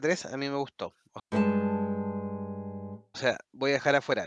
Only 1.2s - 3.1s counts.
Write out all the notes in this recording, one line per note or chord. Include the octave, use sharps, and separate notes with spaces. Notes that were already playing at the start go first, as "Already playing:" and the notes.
G2 G#3 A#4 A5